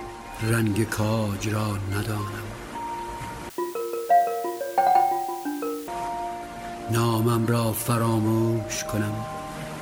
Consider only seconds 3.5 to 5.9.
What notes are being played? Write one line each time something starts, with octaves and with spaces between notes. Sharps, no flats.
F4
A#4
A#4
C#5 F5
A#4
F4
C#5
C#5 G5
F#5
F4 G5
F4
F4
D4
A#4